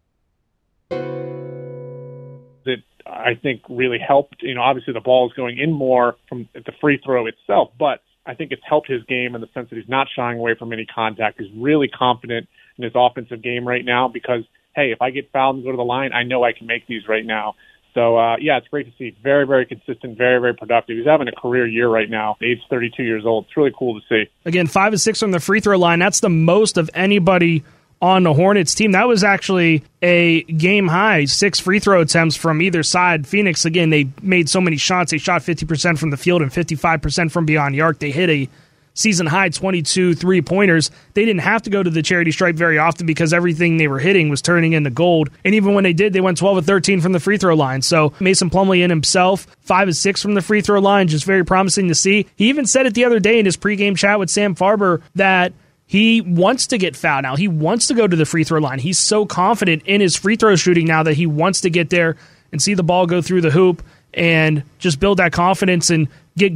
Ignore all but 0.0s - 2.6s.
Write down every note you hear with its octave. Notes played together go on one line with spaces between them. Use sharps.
C#3 B3 E4 F#4 B4 C5